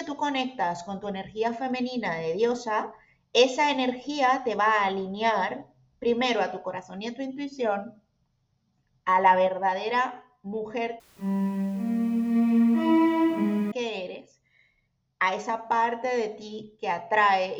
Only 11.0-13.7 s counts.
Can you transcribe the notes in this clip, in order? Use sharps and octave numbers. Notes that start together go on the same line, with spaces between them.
G3
A#3
A#3
E4
G#3